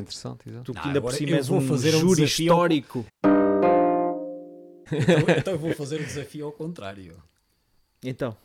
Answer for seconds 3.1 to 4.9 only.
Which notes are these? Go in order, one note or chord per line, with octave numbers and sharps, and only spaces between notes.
G2 D#4
F3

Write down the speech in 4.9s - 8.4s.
Então, então eu vou fazer o desafio ao contrário. Então.